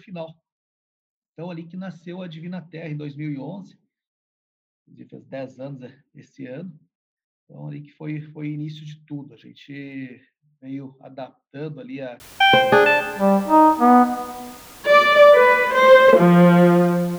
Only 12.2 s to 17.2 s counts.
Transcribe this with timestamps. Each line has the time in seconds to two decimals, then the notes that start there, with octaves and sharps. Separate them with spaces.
12.40 G5
12.53 C5
12.72 D4 G#4
12.86 A5
13.18 G3
13.48 D#4
13.80 B3
14.91 D5
15.35 B4
15.75 C5
16.17 F3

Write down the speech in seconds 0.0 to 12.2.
final. Então, ali que nasceu a Divina Terra, em 2011, fez 10 anos esse ano, então, ali que foi, foi o início de tudo. A gente veio adaptando ali a